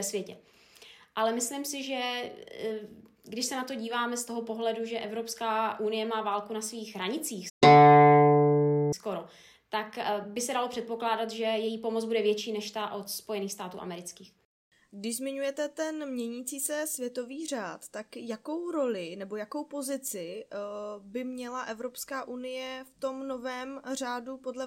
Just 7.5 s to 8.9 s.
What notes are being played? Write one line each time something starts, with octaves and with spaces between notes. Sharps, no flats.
D3